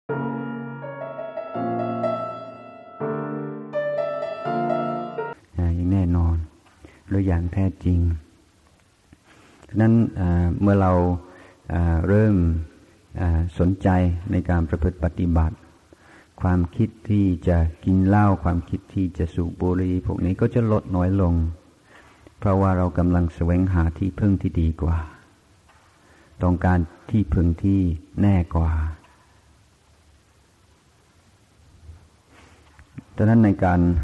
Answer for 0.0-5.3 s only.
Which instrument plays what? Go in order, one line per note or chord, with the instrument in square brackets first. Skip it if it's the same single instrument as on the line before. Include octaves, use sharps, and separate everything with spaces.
[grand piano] C#3 E3 A#3 [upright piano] A#4
[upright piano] C#5
E5
E5
E5
[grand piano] A#2 F3 C#4 [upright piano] F5
[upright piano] E5
E5
[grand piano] D3 A3 D4 G4 A#4
[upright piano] D5
E5
E5
[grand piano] D3 F3 A#3 [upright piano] F5
[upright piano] E5
A#4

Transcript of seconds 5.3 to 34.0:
อย่างแน่นอนหรืออย่างแท้จริงฉะนั้นเมื่อเราเริ่มสนใจในการประพฤติปฏิบัติความคิดที่จะกินเหล้าความคิดที่จะสูบบุหรี่พวกนี้ก็จะลดน้อยลงเพราะว่าเรากำลังแสวงหาที่พึ่งที่ดีกว่าต้องการที่พึ่งที่แน่กว่าดังนั้นในการ